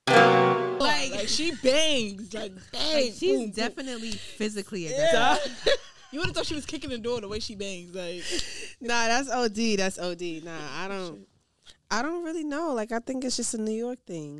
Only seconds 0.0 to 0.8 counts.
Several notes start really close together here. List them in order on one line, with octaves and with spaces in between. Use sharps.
C3 B3 A#3 F#3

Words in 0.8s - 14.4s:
Like- Like, she bangs. Like bang. like she's boom, boom. definitely physically aggressive. Yeah. you would have thought she was kicking the door the way she bangs. Like Nah, that's OD. That's OD. Nah, I don't. I don't really know. Like, I think it's just a New York thing.